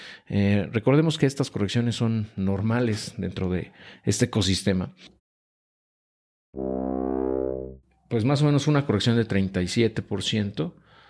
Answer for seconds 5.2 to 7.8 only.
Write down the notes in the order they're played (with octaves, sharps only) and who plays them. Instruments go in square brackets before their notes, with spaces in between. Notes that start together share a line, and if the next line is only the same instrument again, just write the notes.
[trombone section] C2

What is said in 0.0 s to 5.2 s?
Eh, recordemos que estas correcciones son normales dentro de este ecosistema.